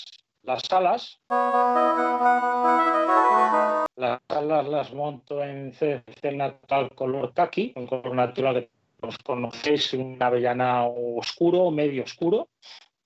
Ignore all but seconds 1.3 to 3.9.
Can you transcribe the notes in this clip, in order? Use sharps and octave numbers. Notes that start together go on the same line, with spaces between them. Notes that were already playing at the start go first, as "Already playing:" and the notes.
B3 C#5
B3
E4 D#5
B3 F#5
B3
F#5
B3
E4 F#5
E5
E4
D#5
F#4 C#5
A4
B4
A3
B4
D#4 B4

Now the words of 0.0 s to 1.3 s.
las alas.